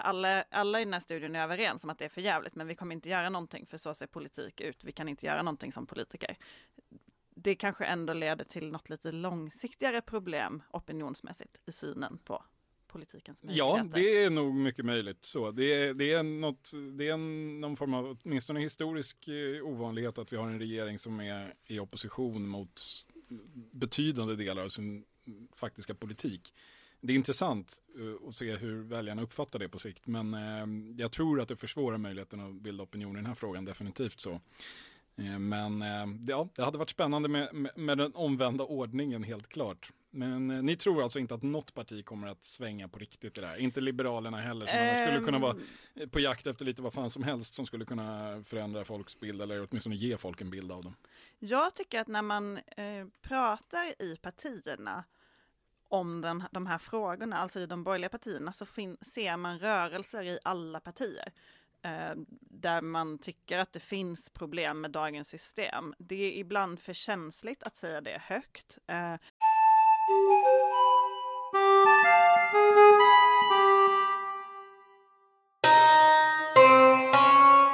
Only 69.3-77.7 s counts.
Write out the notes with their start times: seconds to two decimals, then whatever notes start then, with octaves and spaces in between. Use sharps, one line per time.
69.41 A5
70.08 G4
70.28 G#5
70.44 C5
70.71 B5
71.54 G4
71.86 A5
72.04 F5
72.53 G#4
72.76 G#4
73.00 B5
73.50 G4
75.64 D#4
76.56 C4
77.13 C#4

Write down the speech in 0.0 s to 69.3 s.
alla, alla i den här studien är överens om att det är för jävligt men vi kommer inte göra någonting för så ser politik ut, vi kan inte göra någonting som politiker. Det kanske ändå leder till något lite långsiktigare problem opinionsmässigt i synen på politikens möjligheter. Ja, det är nog mycket möjligt så. Det är, det är, något, det är någon form av, åtminstone historisk eh, ovanlighet att vi har en regering som är i opposition mot betydande delar av sin faktiska politik. Det är intressant uh, att se hur väljarna uppfattar det på sikt, men uh, jag tror att det försvårar möjligheten att bilda opinion i den här frågan, definitivt så. Eh, men eh, ja, det hade varit spännande med, med, den omvända ordningen helt klart. Men eh, ni tror alltså inte att något parti kommer att svänga på riktigt i det här? Inte Liberalerna heller, som um... skulle kunna vara ehm. på jakt efter lite vad fan som helst som skulle kunna förändra folks bild eller åtminstone ge folk en bild av dem. Jag tycker att när man eh, pratar i partierna om den, de här frågorna, alltså i de borgerliga partierna, så fin, ser man rörelser i alla partier. Eh, där man tycker att det finns problem med dagens system. Det är ibland för känsligt att säga det högt, eh,